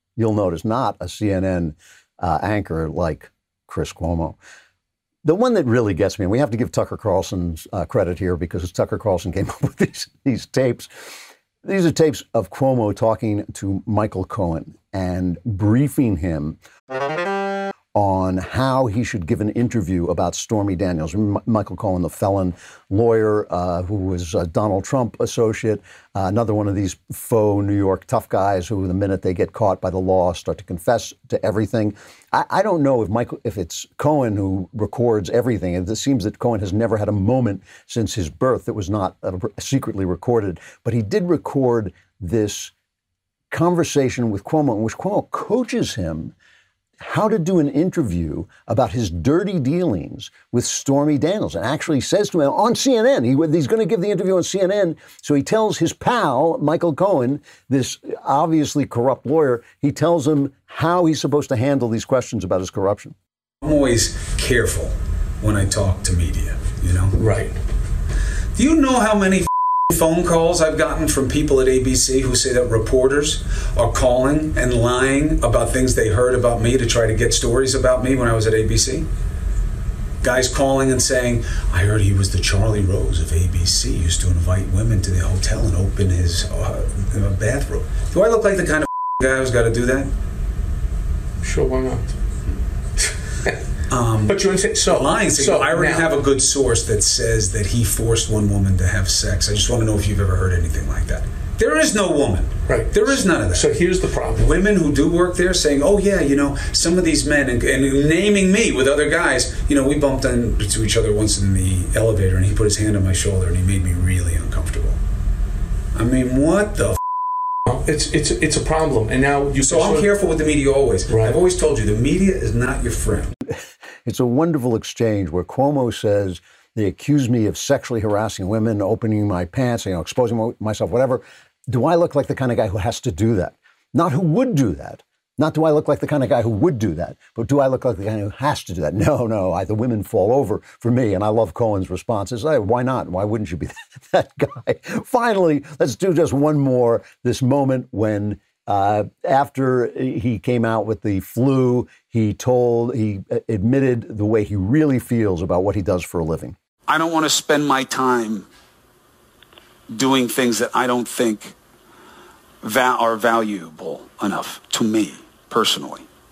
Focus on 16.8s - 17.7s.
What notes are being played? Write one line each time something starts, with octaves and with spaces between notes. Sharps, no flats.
C3
C#3
D#3
F3
G3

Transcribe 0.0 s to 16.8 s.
you'll notice, not a CNN uh, anchor like Chris Cuomo. The one that really gets me, and we have to give Tucker Carlson uh, credit here because Tucker Carlson came up with these, these tapes. These are tapes of Cuomo talking to Michael Cohen and briefing him